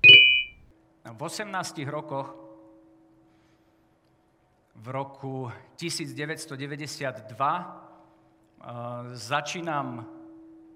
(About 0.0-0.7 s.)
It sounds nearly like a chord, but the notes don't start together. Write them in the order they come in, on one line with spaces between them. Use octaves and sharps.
D#7 F#7 D7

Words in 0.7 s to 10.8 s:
V 18 rokoch, v roku 1992, e, začínam,